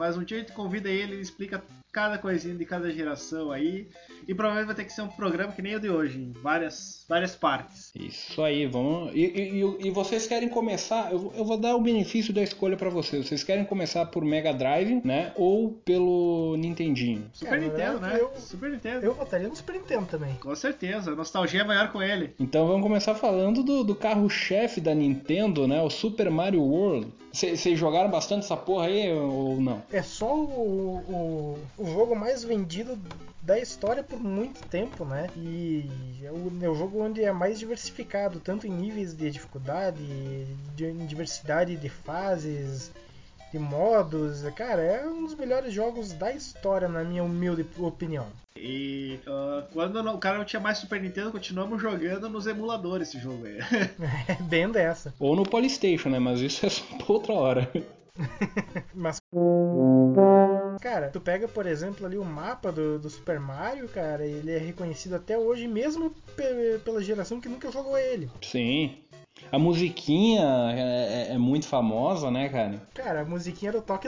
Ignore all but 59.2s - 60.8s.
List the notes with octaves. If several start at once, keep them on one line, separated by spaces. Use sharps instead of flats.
F3
C3
G3